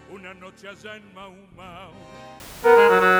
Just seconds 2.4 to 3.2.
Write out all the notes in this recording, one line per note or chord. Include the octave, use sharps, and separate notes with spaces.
B3 A#4
G#3
F#3
F#3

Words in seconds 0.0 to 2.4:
una noche allá en Mau Mau